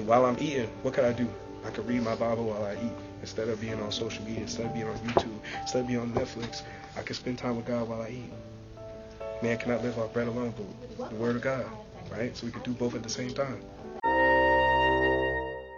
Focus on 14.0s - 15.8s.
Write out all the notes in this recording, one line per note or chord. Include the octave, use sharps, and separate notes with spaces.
C2 A#5